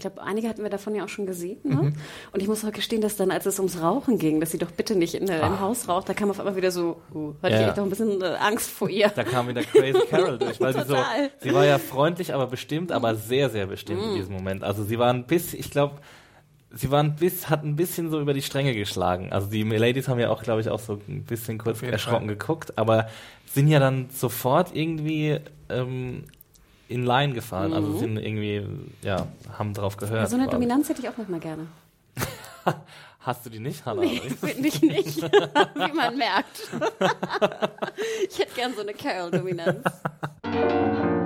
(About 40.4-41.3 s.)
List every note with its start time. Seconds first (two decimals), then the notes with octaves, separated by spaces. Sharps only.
40.44 G2 A#3
40.52 F#2
40.62 D4 F4
40.69 F#2
40.81 A2
41.00 F3 A#3 D4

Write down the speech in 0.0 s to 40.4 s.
Ich glaube, einige hatten wir davon ja auch schon gesehen. Ne? Mhm. Und ich muss auch gestehen, dass dann, als es ums Rauchen ging, dass sie doch bitte nicht in, äh, im Haus raucht, da kam auf einmal wieder so, uh, hatte Ja, ich echt noch ein bisschen äh, Angst vor ihr. Da kam wieder Crazy Carol durch, weil sie so, Total. sie war ja freundlich, aber bestimmt, aber sehr, sehr bestimmt in diesem Moment. Also sie war ein bisschen, ich glaube, sie war ein bisschen, hat ein bisschen so über die Stränge geschlagen. Also die Ladies haben ja auch, glaube ich, auch so ein bisschen kurz erschrocken geguckt, aber sind ja dann sofort irgendwie ähm, in Line gefallen. Also sind irgendwie, ja, haben drauf gehört. Ja, so eine quasi. Dominanz hätte ich auch noch mal gerne. Hast du die nicht, Hannah? Nee, finde ich nicht, wie man merkt. ich hätte gern so eine Carol-Dominanz.